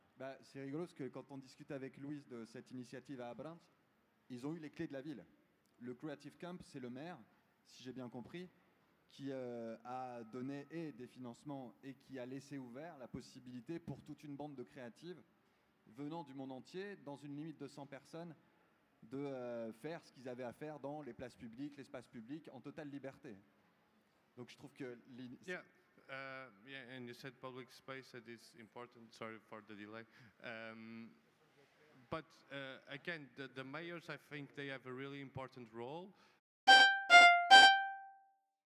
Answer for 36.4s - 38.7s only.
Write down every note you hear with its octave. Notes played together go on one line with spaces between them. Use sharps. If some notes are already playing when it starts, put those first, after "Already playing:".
G5
F5
G5